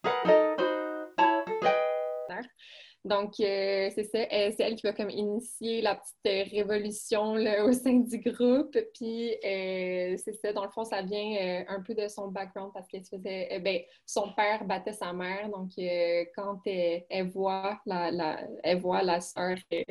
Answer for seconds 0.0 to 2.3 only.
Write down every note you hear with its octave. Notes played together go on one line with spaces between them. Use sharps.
G#4 A#4 B4 F#5
D#4 A4 A#4 D#5
D#4 F#4 C5 B5
E4 C#5 A5 B5
A4
G#4 B4 D#5 G5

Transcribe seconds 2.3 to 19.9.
Donc, euh, c'est ça, c'est elle qui va comme initier la petite euh, révolution au sein du groupe. Puis, euh, c'est ça, dans le fond, ça vient un peu de son background parce qu'elle faisait, ben, son père battait sa mère. Donc, quand elle, voit la, voit la sœur